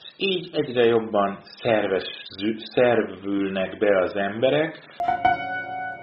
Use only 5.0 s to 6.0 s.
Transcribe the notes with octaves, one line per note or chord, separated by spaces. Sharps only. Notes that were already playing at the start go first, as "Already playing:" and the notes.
Already playing: F5
F#5
F#5